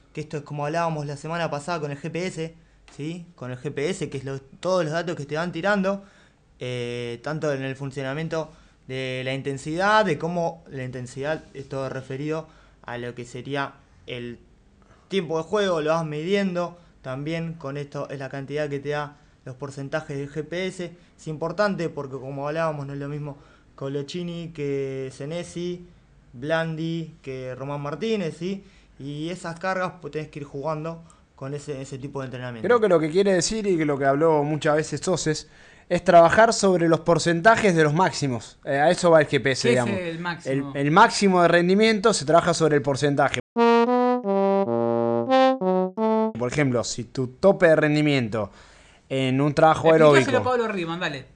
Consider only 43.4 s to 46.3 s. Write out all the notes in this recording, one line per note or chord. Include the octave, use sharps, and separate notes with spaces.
A#3
B3
G3
A#2
C4
F#3
A3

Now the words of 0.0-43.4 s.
que esto es como hablábamos la semana pasada con el GPS, ¿sí? Con el GPS, que es todos los datos que te van tirando, eh, tanto en el funcionamiento de la intensidad, de cómo la intensidad es todo referido a lo que sería el tiempo de juego, lo vas midiendo, también con esto es la cantidad que te da los porcentajes del GPS, es importante porque como hablábamos no es lo mismo Colochini que Senesi, Blandi que Román Martínez, ¿sí? Y esas cargas pues tenés que ir jugando con ese, ese tipo de entrenamiento. Creo que lo que quiere decir y que lo que habló muchas veces Soses es trabajar sobre los porcentajes de los máximos. Eh, a eso va el GPS, ¿Qué es digamos. el máximo? El, el máximo de rendimiento se trabaja sobre el porcentaje.